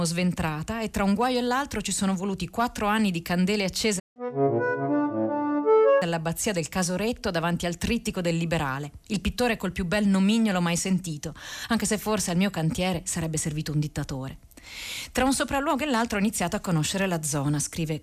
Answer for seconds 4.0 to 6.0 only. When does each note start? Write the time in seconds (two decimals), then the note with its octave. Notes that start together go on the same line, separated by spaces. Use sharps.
4.19 B3
4.32 C#3
4.46 A#2
4.59 B4
4.76 C#3
4.88 D4
5.08 A2
5.27 D4
5.66 A4
5.85 C#5